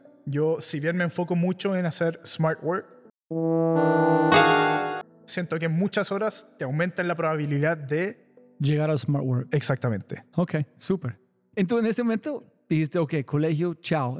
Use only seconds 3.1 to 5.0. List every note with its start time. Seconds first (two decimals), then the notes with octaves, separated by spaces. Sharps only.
3.32 E3
3.75 D#3 D4
4.32 F#4 G#4 F5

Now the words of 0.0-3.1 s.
yo si bien me enfoco mucho en hacer smart work,